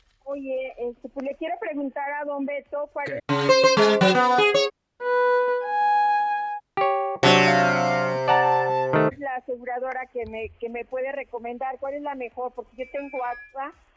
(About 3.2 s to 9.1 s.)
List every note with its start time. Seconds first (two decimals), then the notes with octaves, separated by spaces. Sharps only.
3.29 C#3
3.49 C5
3.64 C5
3.77 G#3
4.01 F#3
4.15 B3
4.38 G#4
4.54 C#5
5.02 B4
5.64 G#5
6.77 G4 C#5
7.23 C3 F#3 D4 F#4
7.48 F5
8.28 D5 F#5 A5 A#5
8.93 D#3 A3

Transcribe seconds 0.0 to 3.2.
Oye, este, pues le quiero preguntar a don Beto cuál ¿Qué?